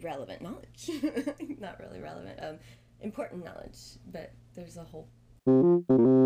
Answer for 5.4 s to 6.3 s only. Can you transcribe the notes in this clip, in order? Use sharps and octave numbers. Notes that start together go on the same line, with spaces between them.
C3
F3
C3
A#2
C3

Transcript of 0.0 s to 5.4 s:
relevant knowledge. not really relevant, um, important knowledge. But there's a whole.